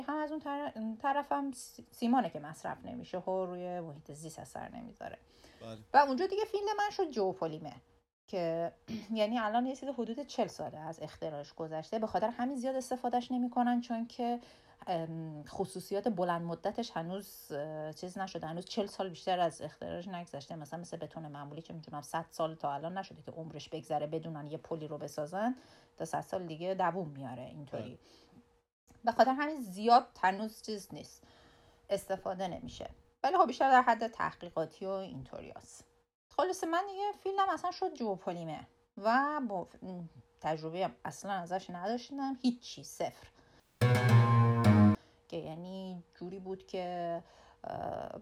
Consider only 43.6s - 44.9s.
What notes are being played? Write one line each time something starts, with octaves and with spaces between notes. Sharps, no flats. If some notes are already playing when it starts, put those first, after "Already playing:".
B2
B2
A#2
G#2